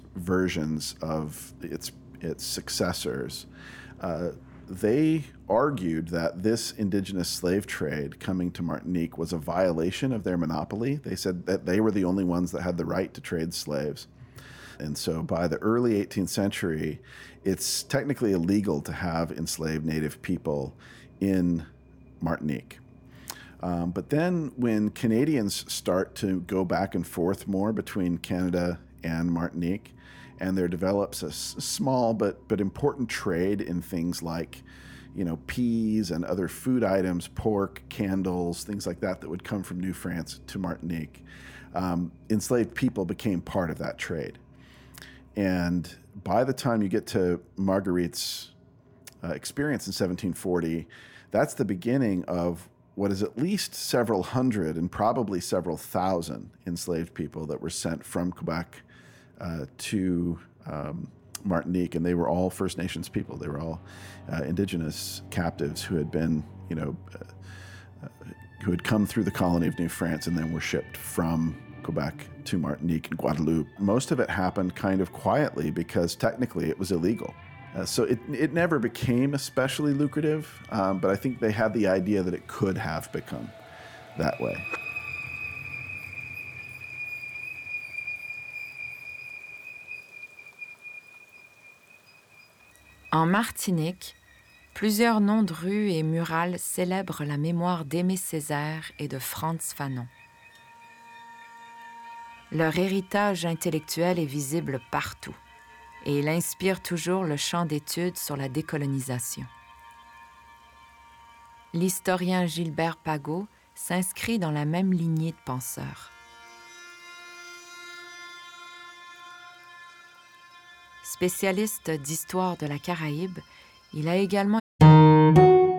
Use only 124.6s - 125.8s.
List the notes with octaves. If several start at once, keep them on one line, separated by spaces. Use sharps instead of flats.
D#3
F#4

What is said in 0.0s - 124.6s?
versions of its its successors. Uh, they argued that this indigenous slave trade coming to Martinique was a violation of their monopoly. They said that they were the only ones that had the right to trade slaves. And so by the early 18th century, it's technically illegal to have enslaved native people in Martinique. Um, but then when Canadians start to go back and forth more between Canada and Martinique, and there develops a s- small but but important trade in things like, you know, peas and other food items, pork, candles, things like that that would come from New France to Martinique. Um, enslaved people became part of that trade, and by the time you get to Marguerite's uh, experience in 1740, that's the beginning of what is at least several hundred and probably several thousand enslaved people that were sent from Quebec uh, to um, Martinique, and they were all First Nations people. They were all uh, indigenous captives who had been, you know, uh, who had come through the colony of New France and then were shipped from Quebec to Martinique and Guadeloupe. Most of it happened kind of quietly because technically it was illegal. Uh, so it, it never became especially lucrative, um, but I think they had the idea that it could have become that way. En Martinique, plusieurs noms de rues et murales célèbrent la mémoire d'Aimé Césaire et de Franz Fanon. Leur héritage intellectuel est visible partout et il inspire toujours le champ d'études sur la décolonisation. L'historien Gilbert Pagot s'inscrit dans la même lignée de penseurs. Spécialiste d'histoire de la Caraïbe, il a également